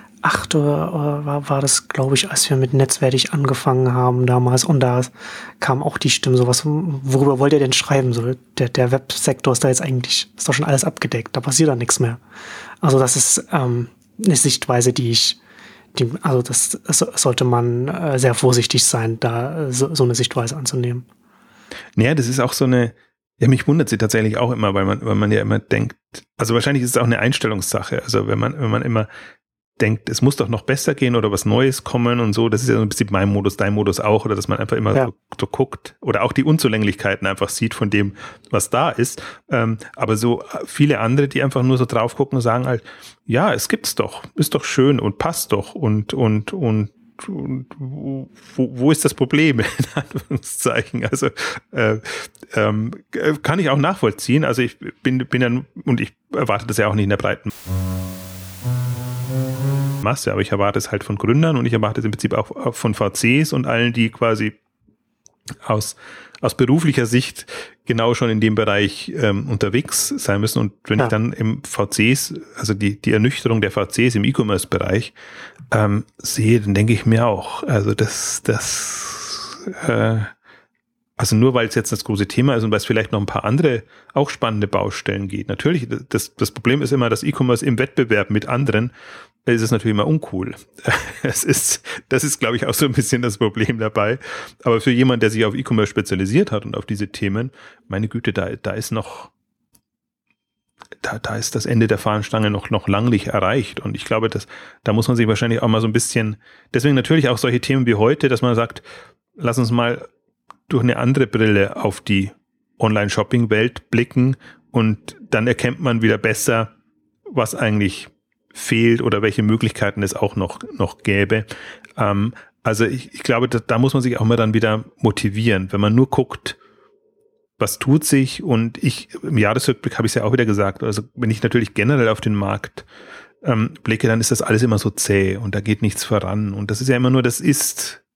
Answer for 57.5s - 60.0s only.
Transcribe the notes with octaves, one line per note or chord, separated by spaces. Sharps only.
F#2
B2
B2
C3
C#3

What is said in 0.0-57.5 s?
oder, war, war das, glaube ich, als wir mit Netzwertig angefangen haben damals und da kam auch die Stimme sowas, worüber wollt ihr denn schreiben? So, der, der Websektor ist da jetzt eigentlich, ist doch schon alles abgedeckt, da passiert da nichts mehr. Also das ist ähm, eine Sichtweise, die ich, die, also das, sollte man äh, sehr vorsichtig sein, da so, so eine Sichtweise anzunehmen. Naja, das ist auch so eine, ja, mich wundert sie tatsächlich auch immer, weil man, weil man ja immer denkt, also wahrscheinlich ist es auch eine Einstellungssache. Also wenn man, wenn man immer denkt, es muss doch noch besser gehen oder was Neues kommen und so, das ist ja im Prinzip mein Modus, dein Modus auch, oder dass man einfach immer ja. so, so, guckt oder auch die Unzulänglichkeiten einfach sieht von dem, was da ist. Ähm, aber so viele andere, die einfach nur so drauf gucken und sagen halt, ja, es gibt's doch, ist doch schön und passt doch und, und, und und wo, wo ist das Problem, in Anführungszeichen? Also äh, ähm, kann ich auch nachvollziehen. Also ich bin, bin dann, und ich erwarte das ja auch nicht in der breiten